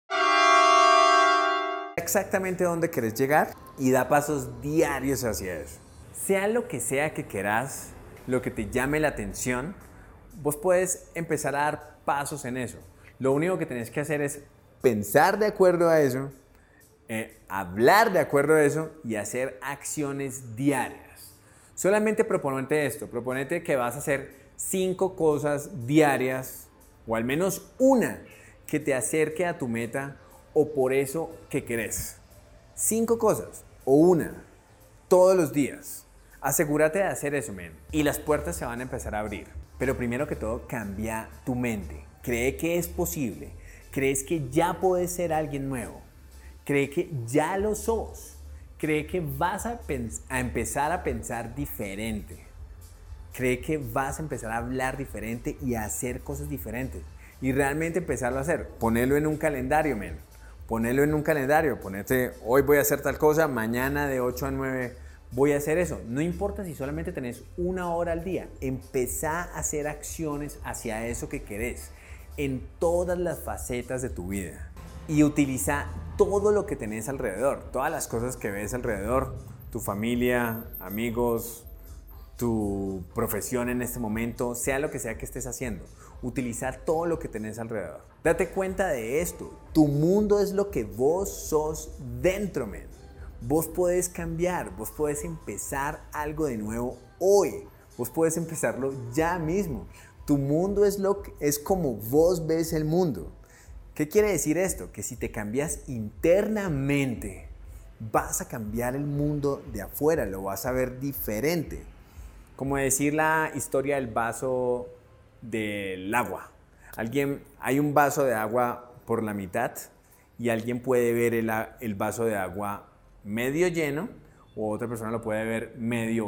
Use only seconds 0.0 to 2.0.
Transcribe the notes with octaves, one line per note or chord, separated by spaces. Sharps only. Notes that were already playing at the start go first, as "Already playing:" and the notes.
D#4 F#4 G4 E5 F5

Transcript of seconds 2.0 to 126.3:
exactamente dónde querés llegar y da pasos diarios hacia eso. Sea lo que sea que querás, lo que te llame la atención, vos puedes empezar a dar pasos en eso. Lo único que tenés que hacer es pensar de acuerdo a eso, eh, hablar de acuerdo a eso y hacer acciones diarias. Solamente proponete esto, proponete que vas a hacer cinco cosas diarias o al menos una que te acerque a tu meta o por eso que querés. Cinco cosas o una todos los días. Asegúrate de hacer eso, men. Y las puertas se van a empezar a abrir. Pero primero que todo, cambia tu mente. Cree que es posible ¿Crees que ya puedes ser alguien nuevo? ¿Cree que ya lo sos? ¿Cree que vas a, empezar a pensar diferente? ¿Cree que vas a empezar a hablar diferente y a hacer cosas diferentes? Y realmente empezarlo a hacer. Ponelo en un calendario, men. Ponelo en un calendario. Ponete, hoy voy a hacer tal cosa, mañana de 8 a 9 voy a hacer eso. No importa si solamente tenés una hora al día, empezá a hacer acciones hacia eso que querés en todas las facetas de tu vida. Y utiliza todo lo que tenés alrededor, todas las cosas que ves alrededor, tu familia, amigos, tu profesión en este momento, sea lo que sea que estés haciendo. Utiliza todo lo que tenés alrededor. Date cuenta de esto. Tu mundo es lo que vos sos dentro, men. Vos podés cambiar, vos podés empezar algo de nuevo hoy. Vos podés empezarlo ya mismo. Tu mundo es, lo que, es como vos ves el mundo. ¿Qué quiere decir esto? Que si te cambias internamente, vas a cambiar el mundo de afuera, lo vas a ver diferente. Como decir la historia del vaso del agua. Alguien, hay un vaso de agua por la mitad y alguien puede ver el, el vaso de agua medio lleno o otra persona lo puede ver medio